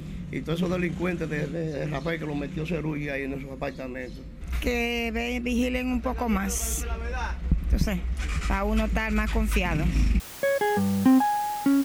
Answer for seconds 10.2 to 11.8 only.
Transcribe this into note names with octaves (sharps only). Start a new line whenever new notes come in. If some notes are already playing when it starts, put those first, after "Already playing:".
C#5
G#4
G2
C4
G#5
C#4